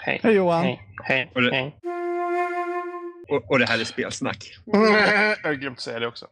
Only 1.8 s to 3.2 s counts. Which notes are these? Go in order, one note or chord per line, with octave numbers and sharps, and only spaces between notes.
F4